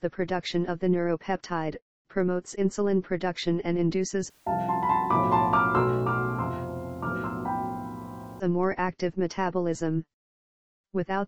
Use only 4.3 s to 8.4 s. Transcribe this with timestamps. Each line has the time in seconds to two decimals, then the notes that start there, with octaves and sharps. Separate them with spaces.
4.46 C2 C3 F3 F5 A5
4.68 A5 C6
4.83 B5
4.89 A5 C6
5.10 B1 A2 F3 B5 D6
5.31 A5 C6
5.53 D6 F6
5.74 B1 B2 A3 C6 E6
6.06 D6 F6
6.38 F2 C3 F3 C4 C6 E6
7.02 B1 A2 F3 B3 D6 F6
7.24 C6 E6
7.45 G5 B5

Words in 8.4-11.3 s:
a more active metabolism. Without